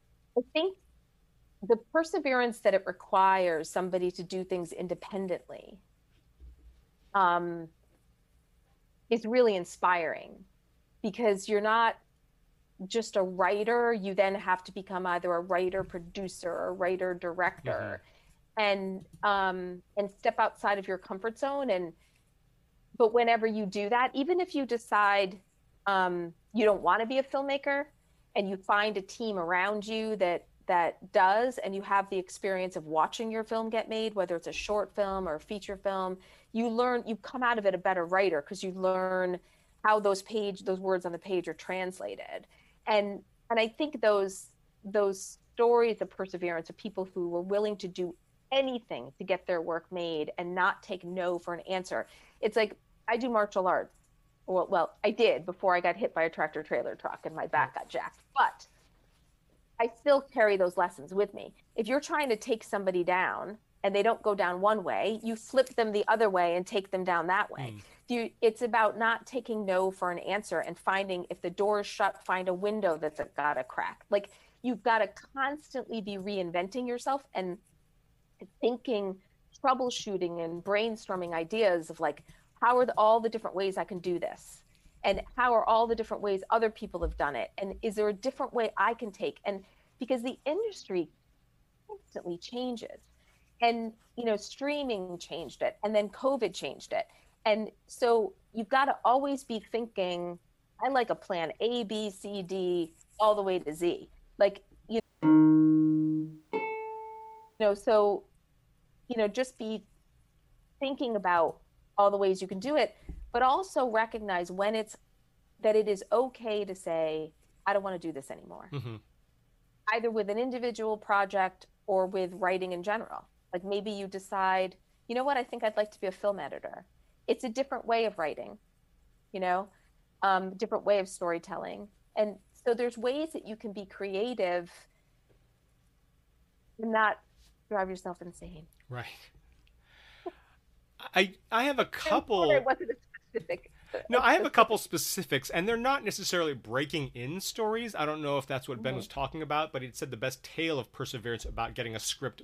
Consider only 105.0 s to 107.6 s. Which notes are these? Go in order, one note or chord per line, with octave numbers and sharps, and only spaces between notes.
D#3
A4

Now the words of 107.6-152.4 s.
know so you know just be thinking about all the ways you can do it but also recognize when it's that it is okay to say I don't want to do this anymore. Mhm. Either with an individual project or with writing in general. Like maybe you decide, you know what, I think I'd like to be a film editor. It's a different way of writing, you know, um, different way of storytelling. And so there's ways that you can be creative and not drive yourself insane. Right. I I have a couple. Wasn't a specific. No, I have a couple specifics, and they're not necessarily breaking in stories. I don't know if that's what Ben Mm-hmm. was talking about, but he said the best tale of perseverance about getting a script